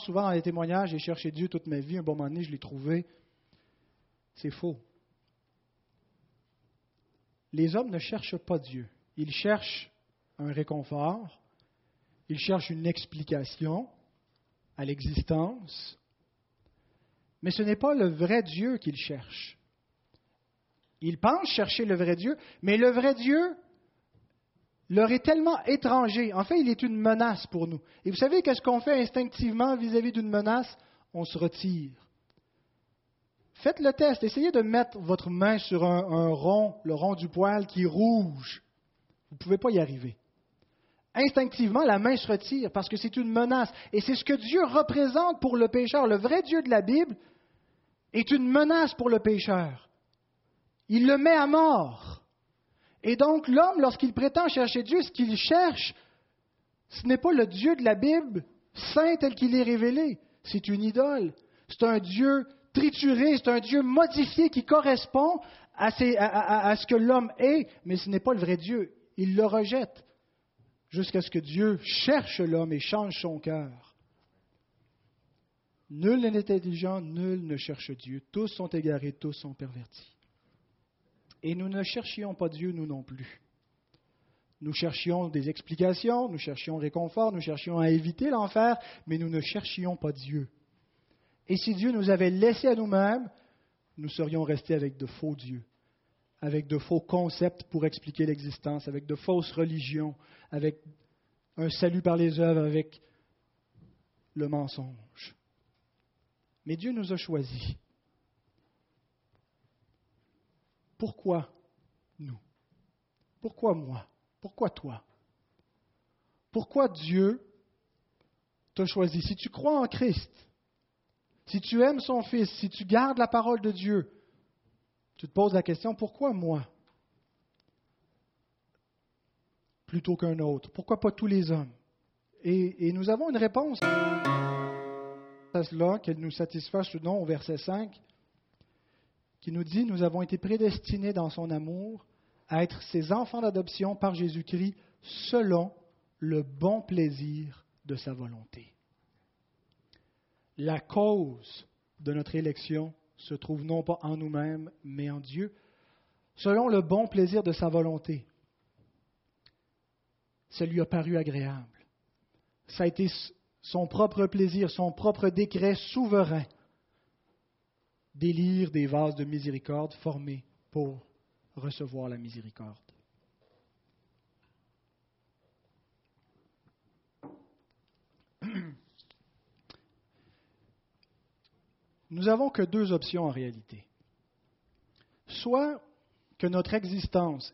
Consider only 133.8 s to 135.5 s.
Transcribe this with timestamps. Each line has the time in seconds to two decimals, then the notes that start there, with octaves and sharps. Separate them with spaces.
133.82 F3 E4
134.25 C#3